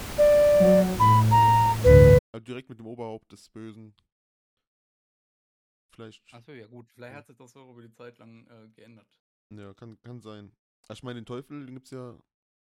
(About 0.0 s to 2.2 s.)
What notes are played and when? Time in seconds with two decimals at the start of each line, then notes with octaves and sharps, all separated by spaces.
0.18 D5
0.59 F#3
1.00 A2 B5
1.31 A#5
1.84 A1 D2 G2 B4